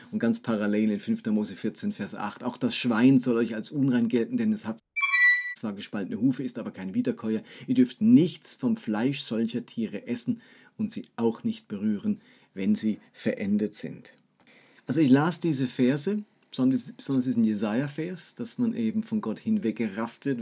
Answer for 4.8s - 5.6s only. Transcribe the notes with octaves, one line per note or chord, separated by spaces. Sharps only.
D7
C#6
D7
B6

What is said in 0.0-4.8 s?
Und ganz parallel in 5. Mose 14, Vers 8, auch das Schwein soll euch als unrein gelten, denn es hat